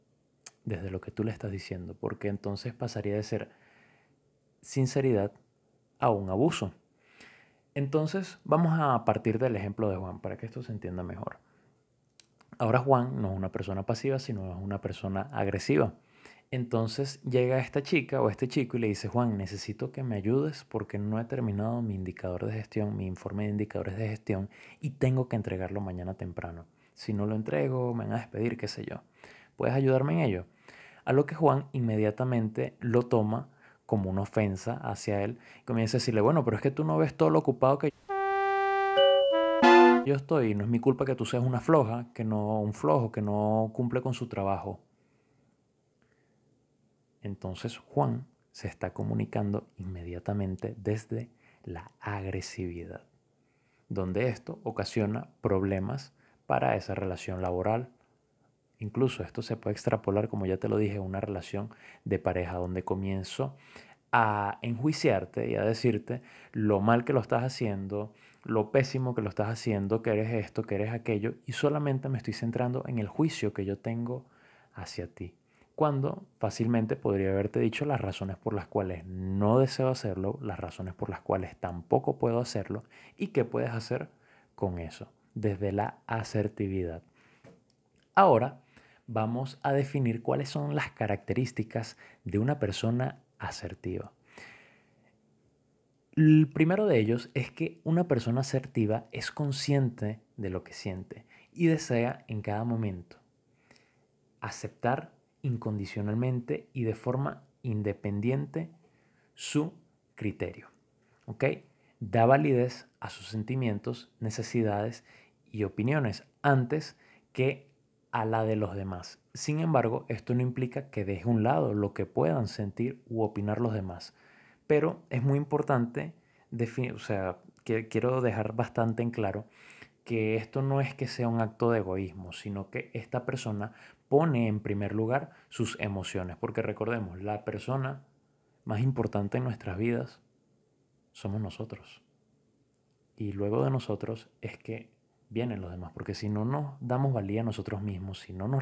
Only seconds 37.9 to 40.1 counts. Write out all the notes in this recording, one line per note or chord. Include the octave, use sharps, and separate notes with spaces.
G4
C#5 F#7
E4
B3 F4 B4 A5